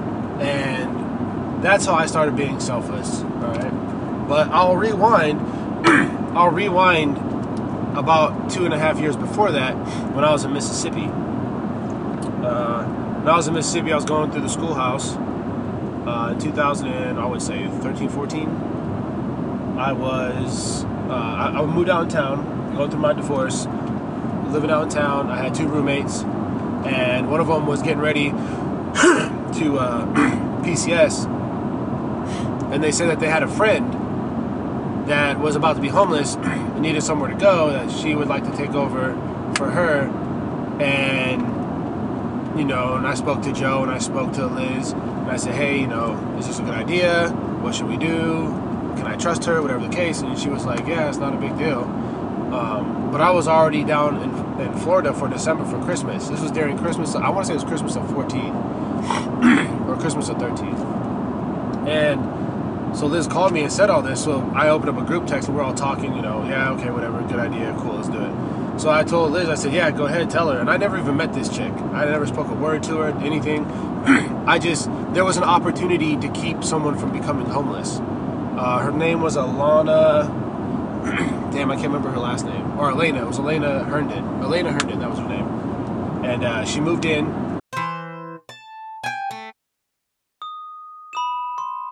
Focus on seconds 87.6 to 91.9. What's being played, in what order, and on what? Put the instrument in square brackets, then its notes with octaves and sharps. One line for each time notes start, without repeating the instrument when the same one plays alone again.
[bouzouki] E3 C5
A5
G5 G#5
A3
[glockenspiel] D#6
B5 D#6 E7
C6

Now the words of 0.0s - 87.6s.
and that's how I started being selfless. All right, but I'll rewind. I'll rewind about two and a half years before that when I was in Mississippi. Uh, when I was in Mississippi, I was going through the schoolhouse uh, in 2000, and I would say 13, 14. I was, uh, I, I moved out town, going through my divorce, living out in town. I had two roommates, and one of them was getting ready to uh, PCS, and they said that they had a friend that was about to be homeless and needed somewhere to go that she would like to take over for her and you know and i spoke to joe and i spoke to liz and i said hey you know is this a good idea what should we do can I trust her, whatever the case? And she was like, yeah, it's not a big deal. Um, but I was already down in, in Florida for December for Christmas. This was during Christmas. I want to say it was Christmas of 14 or Christmas of 13. And so Liz called me and said all this. So I opened up a group text and we're all talking, you know, yeah, okay, whatever, good idea, cool, let's do it. So I told Liz, I said, yeah, go ahead, and tell her. And I never even met this chick. I never spoke a word to her, anything. I just, there was an opportunity to keep someone from becoming homeless. Uh, her name was Alana. damn, I can't remember her last name. Or Elena. It was Elena Herndon. Elena Herndon, that was her name. And uh, she moved in,